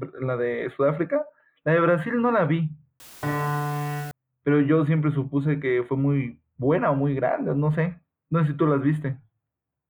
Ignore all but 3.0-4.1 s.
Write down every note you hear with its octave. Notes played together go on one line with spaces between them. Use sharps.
D3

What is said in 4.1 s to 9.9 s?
pero yo siempre supuse que fue muy buena o muy grande, no sé. No sé si tú las viste.